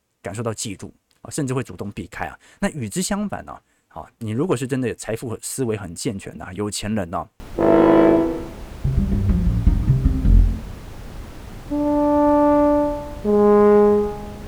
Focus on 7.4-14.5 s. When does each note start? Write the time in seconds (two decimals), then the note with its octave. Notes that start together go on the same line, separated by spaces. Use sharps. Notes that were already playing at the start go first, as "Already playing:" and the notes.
7.58 G#1 F#2 B3 E4
8.84 C3
8.97 G3
9.12 G2
9.29 F3
9.46 A1
9.67 D#4
9.87 C3
10.05 C4
10.25 F1
11.72 D4
13.25 G#3